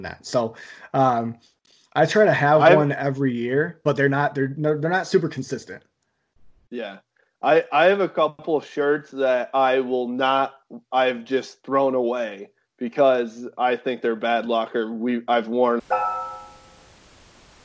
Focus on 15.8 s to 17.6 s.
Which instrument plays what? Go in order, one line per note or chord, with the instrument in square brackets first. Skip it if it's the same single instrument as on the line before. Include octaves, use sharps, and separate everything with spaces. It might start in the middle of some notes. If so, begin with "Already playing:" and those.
[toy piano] C5 D#5 F#5 G#5 A#5 E6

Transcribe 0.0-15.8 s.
that. So, um, I try to have I've- one every year, but they're not they're they're not super consistent. Yeah. I, I have a couple of shirts that I will not I've just thrown away because I think they're bad luck or we I've worn